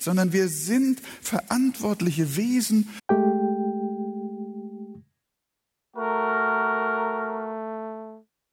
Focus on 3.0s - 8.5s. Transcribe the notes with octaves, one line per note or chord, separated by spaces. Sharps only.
G#3 A3 G4 G5
A3 F#4 A#4